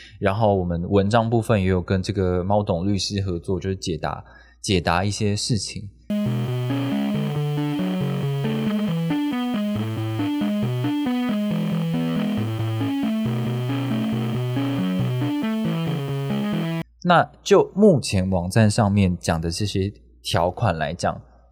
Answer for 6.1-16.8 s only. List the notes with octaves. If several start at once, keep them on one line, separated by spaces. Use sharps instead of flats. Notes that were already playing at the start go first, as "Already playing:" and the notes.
Already playing: G#3
B2
B2
C#4
G#3
D3
D3
D4
F#3
C#3
C#3
A3
G#3
E3
D4
B3
G#3
A2
A2
D4
G#3
B2
D4
B3
G#3
E3
E3
B3
G#3
A2
A2
C#4
A3
B2
B2
C#4
A3
B2
B2
C#4
F#3
B2
D4
A3
E3
C#3
C#3
G#3
E3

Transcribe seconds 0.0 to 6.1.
然后我们文章部分也有跟这个猫董律师合作，就是解答解答一些事情。